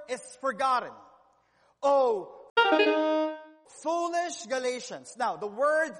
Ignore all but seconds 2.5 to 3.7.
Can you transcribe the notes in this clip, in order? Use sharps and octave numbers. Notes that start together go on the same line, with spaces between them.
A#4
G4
D#4
G#4
D#4